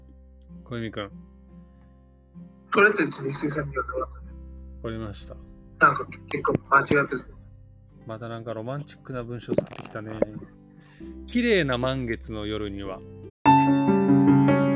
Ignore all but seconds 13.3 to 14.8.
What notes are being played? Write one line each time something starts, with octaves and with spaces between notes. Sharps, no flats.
C#3 A5
C#4
G3
C#3
C#3
C#4